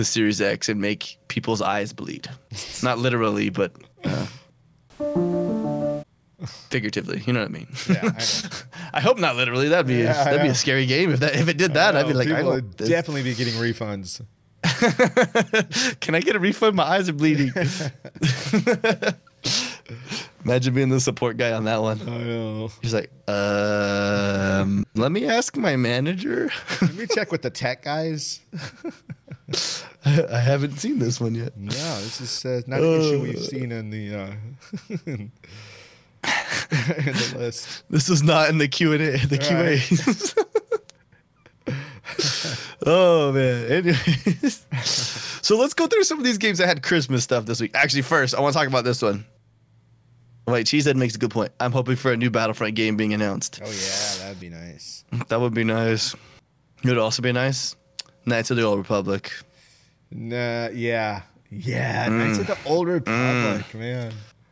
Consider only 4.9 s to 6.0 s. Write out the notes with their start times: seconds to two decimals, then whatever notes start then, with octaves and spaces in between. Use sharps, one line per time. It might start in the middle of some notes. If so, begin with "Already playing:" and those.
5.00 D4
5.15 F3
5.33 D4
5.48 A3
5.64 D3
5.81 D4